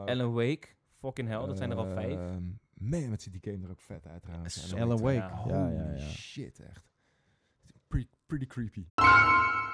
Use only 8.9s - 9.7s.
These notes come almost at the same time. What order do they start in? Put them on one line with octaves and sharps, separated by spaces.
E6 C6 C#7 F6